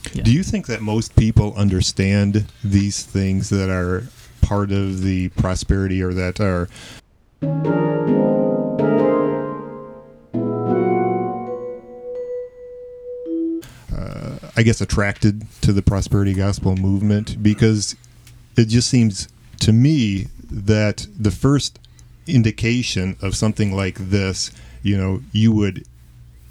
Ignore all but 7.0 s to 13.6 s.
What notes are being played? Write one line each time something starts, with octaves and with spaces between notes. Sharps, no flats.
D#3 C#4
F3 D4 G#4 A#4
G#3 B3 C4
D3 A3 G#4 A#4 E5
A#3 G#4 C5
A#2 G#3 B3 E4
F#3 A#3 B3 F4 F#4 F#5
B4
B4
E4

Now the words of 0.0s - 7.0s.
Yeah. Do you think that most people understand these things that are part of the prosperity or that are,